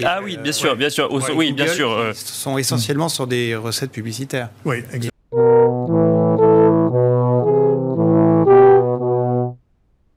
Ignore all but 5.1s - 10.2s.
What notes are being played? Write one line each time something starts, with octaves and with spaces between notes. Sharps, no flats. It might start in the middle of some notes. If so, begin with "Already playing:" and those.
B2 A#4
A2 E3
A2 E3 A4
B2
C3 E3 G#4
A2 E3
B2 G4
B2